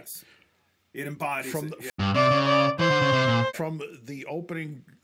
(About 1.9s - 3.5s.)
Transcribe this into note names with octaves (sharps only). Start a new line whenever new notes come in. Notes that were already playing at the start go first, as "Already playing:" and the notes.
G2
C3 D5
C#3
D5
E3 C5
D3
C#3
C3
A#2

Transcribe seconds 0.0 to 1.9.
Yes. It embodies From, it, yeah.